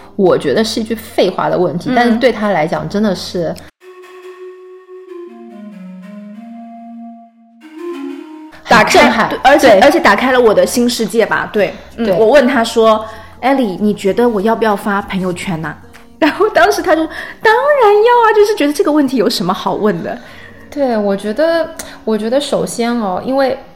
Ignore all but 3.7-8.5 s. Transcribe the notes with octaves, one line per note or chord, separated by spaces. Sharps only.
F#4
F#4
F#4
F4
A#3
G#3
F#3
G#3
A#3
D#4
F4
C#4
D#4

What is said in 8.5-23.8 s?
打开，而且而且打开了我的新世界吧。对，嗯，我问他说：“艾莉，你觉得我要不要发朋友圈呢？”然后当时他就：“当然要啊，就是觉得这个问题有什么好问的？”对，我觉得，我觉得首先哦，因为。